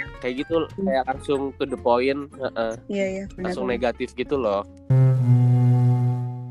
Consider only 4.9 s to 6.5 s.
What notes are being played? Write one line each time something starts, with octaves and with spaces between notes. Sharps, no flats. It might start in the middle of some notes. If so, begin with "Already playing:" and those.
Already playing: C3
B2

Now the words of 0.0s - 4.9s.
kayak gitu kayak langsung to the point Iya iya benar. langsung negatif gitu loh